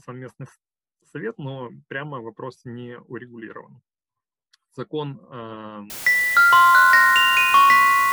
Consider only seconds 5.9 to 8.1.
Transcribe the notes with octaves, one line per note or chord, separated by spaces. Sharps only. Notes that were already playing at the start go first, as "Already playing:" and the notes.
B6
F6
C6
F#6
A#6
F7
D#7
C#6
B6